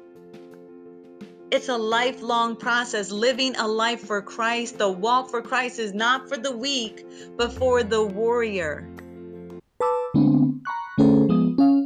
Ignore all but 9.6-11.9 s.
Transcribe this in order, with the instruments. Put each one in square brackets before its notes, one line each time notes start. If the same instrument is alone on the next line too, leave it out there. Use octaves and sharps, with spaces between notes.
[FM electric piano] B4 A5 D6 E6
D3 G#3 A3 B3 C4 D4
A#5 B5 C#6 F#6
D3 A3 C#4 G#4 A4 C5
F3 G#3 B3 D#6
C#4 F5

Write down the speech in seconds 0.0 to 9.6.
It's a lifelong process. Living a life for Christ, the walk for Christ is not for the weak, but for the warrior.